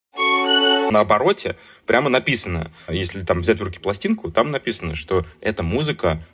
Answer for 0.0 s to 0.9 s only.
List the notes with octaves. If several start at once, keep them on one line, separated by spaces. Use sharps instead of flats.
C#4 F#4 A4 C#6
F#6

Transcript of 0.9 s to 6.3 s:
на обороте прямо написано, если там взять в руки пластинку, там написано, что эта музыка